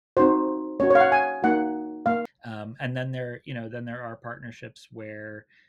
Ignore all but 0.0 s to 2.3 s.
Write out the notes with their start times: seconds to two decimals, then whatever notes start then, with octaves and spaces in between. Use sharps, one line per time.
0.17 C4 D#4 F#4 C5
0.80 A#3 C#4 F#4 C#5
0.90 C#5
0.95 F5
1.00 F#5
1.12 G#5
1.43 A#3 D#4 F#4 F#5
2.06 A#3 F5